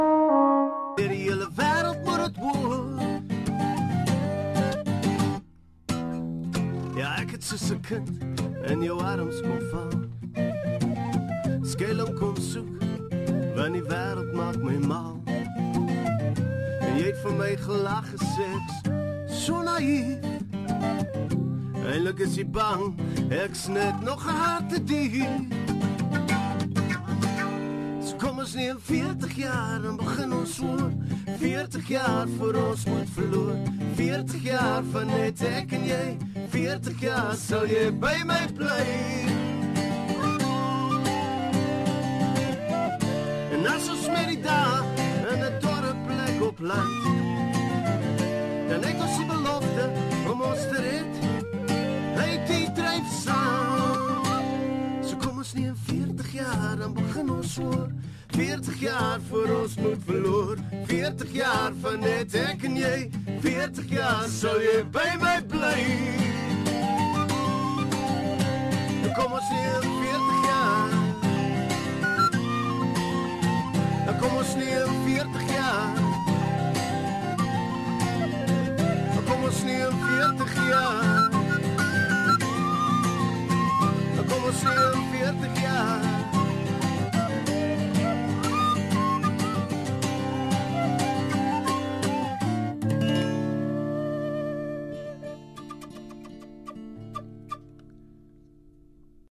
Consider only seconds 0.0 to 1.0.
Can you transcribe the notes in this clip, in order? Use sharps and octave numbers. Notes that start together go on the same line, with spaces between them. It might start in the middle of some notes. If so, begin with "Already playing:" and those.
Already playing: D#4
C#4